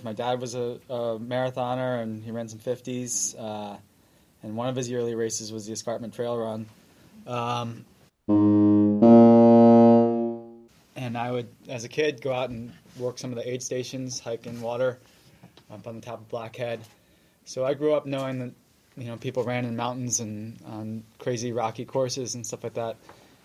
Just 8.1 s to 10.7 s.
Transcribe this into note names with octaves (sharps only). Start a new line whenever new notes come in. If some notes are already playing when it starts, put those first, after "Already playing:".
G#2
A#2